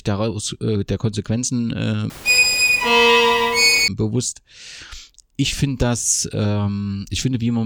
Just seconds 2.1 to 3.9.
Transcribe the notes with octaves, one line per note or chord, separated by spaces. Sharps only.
D#7
A#3 B5
C#7 D#7